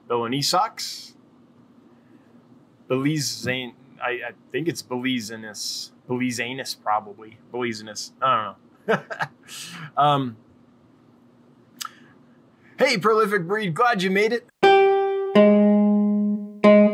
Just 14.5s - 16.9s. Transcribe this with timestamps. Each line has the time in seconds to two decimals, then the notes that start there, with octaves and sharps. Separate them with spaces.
14.64 G4
15.35 G#3
16.64 G#3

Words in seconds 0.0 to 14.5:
Belonisox? Belize I, I think it's Belizeanus. Belizeanus, probably. Belizeanus. I don't know. um, Hey, prolific breed, glad you made it.